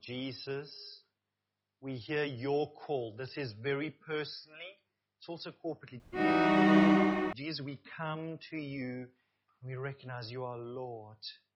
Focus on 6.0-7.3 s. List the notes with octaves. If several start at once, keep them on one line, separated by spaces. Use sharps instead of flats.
E3 G3 D#4 F#4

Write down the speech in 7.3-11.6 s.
Jesus, we come to you. We recognize you are Lord.